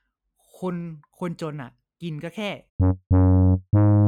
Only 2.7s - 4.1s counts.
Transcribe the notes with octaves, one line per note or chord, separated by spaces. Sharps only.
F#2
F#2
G#2